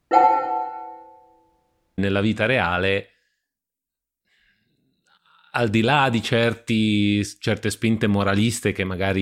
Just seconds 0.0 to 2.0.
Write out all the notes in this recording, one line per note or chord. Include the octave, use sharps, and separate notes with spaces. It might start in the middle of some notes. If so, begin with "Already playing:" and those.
E4 B4 C5 F#5 G5 A5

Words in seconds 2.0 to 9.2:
nella vita reale, al di là di certi, certe spinte moraliste che magari